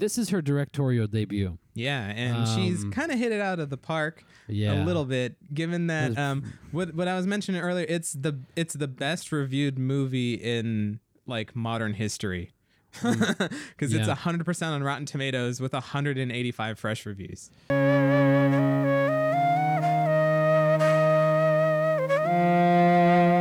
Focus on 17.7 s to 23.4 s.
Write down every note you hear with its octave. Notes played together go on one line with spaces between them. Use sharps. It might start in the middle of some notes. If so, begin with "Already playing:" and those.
Already playing: C#3 C#5
C#5
D#5
C#5
D#5
D#3 F5
F#5
D#5
F5
D#5
D#5
C5
C#5
D#5
F3 F5